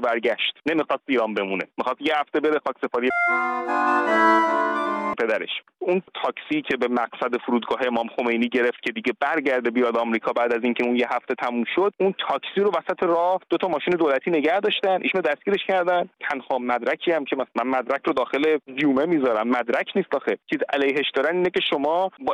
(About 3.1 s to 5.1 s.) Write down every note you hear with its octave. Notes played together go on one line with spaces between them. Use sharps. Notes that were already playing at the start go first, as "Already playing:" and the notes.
Already playing: F5
B3 F4
B3 D4 F4 G#5
A5
A3 E4 B5
A3 D4 F4
D6
G#3 D4 F4 C6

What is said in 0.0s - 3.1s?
و برگشت. نمی‌خواست ایران بمونه. می‌خواد یه هفته بره خاکسپاری